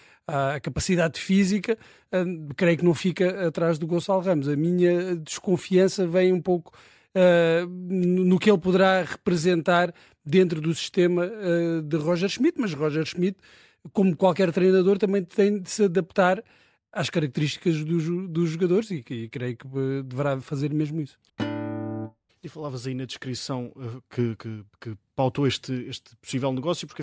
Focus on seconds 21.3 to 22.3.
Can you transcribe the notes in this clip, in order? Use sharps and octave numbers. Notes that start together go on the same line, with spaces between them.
A2 D4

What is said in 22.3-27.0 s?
E falavas aí na descrição uh, que, que, que, pautou este, este possível negócio, porque